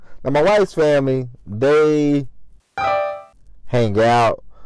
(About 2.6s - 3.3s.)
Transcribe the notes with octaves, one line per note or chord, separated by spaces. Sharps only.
D5 E5 G5 D#6